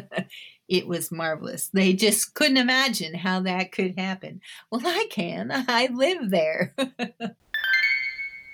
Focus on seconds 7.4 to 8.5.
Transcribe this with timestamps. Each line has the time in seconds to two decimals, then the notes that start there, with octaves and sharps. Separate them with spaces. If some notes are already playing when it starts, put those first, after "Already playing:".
7.54 A6
7.64 G6
7.73 C7
7.83 C#7